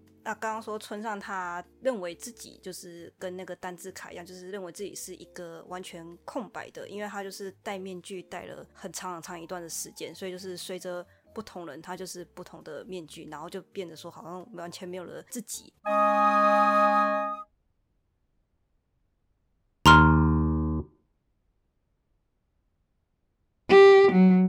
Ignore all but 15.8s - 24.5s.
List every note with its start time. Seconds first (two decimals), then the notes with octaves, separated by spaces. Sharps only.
15.87 G#3 C#4 D#5 G#5 D#6
19.86 D#2 A#5 C6 F6
23.70 G4
24.12 F#3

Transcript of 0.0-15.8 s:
那刚刚说村上他认为自己就是跟那个单字卡一样，就是认为自己是一个完全空白的，因为他就是戴面具戴了很长很长一段的时间，所以就是随着不同人他就是不同的面具，然后就变得说好像完全没有了自己。